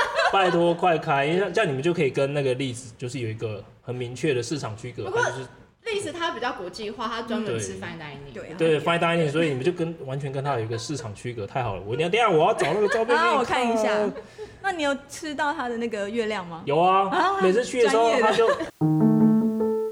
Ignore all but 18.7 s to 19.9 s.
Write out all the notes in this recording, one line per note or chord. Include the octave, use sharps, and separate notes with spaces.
D#3
A3
A3
A3
A4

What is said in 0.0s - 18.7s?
拜托快开，因为这样你们就可以跟那个历史就是有一个很明确的市场区隔。不过 历史它比较国际化，它专门吃 fine dining。对对 fine dining，所以你们就跟完全跟它有一个市场区隔，太好了！我等下我要找那个照片 给你我看一下。那你有吃到它的那个月亮吗？有啊，每次去的时候他就